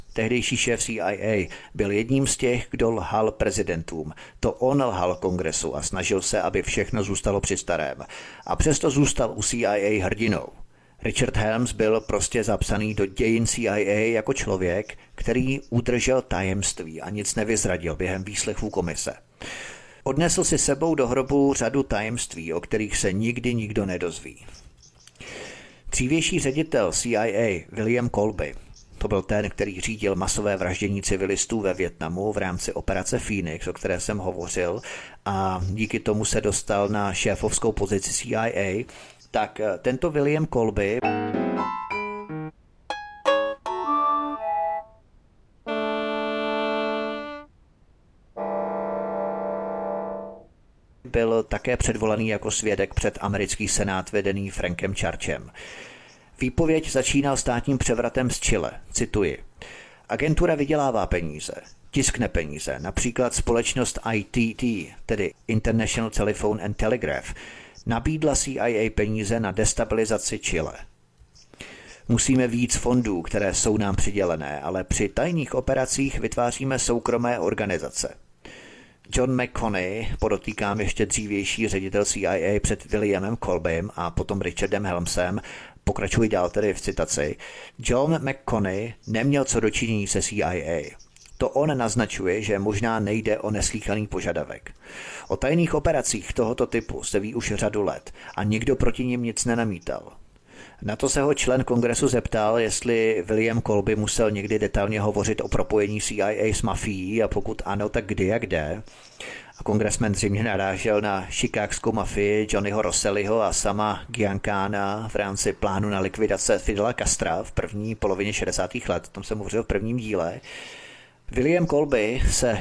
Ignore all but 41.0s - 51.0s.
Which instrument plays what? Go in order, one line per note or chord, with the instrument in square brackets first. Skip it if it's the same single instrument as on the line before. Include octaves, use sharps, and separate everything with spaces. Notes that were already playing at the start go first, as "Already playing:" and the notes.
[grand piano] G#2 A#3 F#5 E7
F#3 G#3 B3 C4 E4
A5 B5 C6 E6
G#3 B5 D7
D#3
[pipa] G#5
G#3 D#4 C#5
[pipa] A3 [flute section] F#4 A#5
[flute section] D4 D6
E5 G#5
[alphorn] A3 [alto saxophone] D4
[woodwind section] A#2 D3 E3 G3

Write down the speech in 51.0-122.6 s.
byl také předvolaný jako svědek před americký senát vedený Frankem Charchem. Výpověď začínal státním převratem z Chile. Cituji. Agentura vydělává peníze, tiskne peníze, například společnost ITT, tedy International Telephone and Telegraph, nabídla CIA peníze na destabilizaci Chile. Musíme víc fondů, které jsou nám přidělené, ale při tajných operacích vytváříme soukromé organizace. John McConney, podotýkám ještě dřívější ředitel CIA před Williamem Colbym a potom Richardem Helmsem, pokračuji dál tedy v citaci, John McConney neměl co dočinění se CIA. To on naznačuje, že možná nejde o neslíchaný požadavek. O tajných operacích tohoto typu se ví už řadu let a nikdo proti nim nic nenamítal. Na to se ho člen kongresu zeptal, jestli William Colby musel někdy detailně hovořit o propojení CIA s mafií a pokud ano, tak kdy a kde. A kongresmen zřejmě narážel na šikákskou mafii Johnnyho Rosselliho a sama Giancana v rámci plánu na likvidace Fidela Castra v první polovině 60. let, o tom jsem hovořil v prvním díle. William Colby se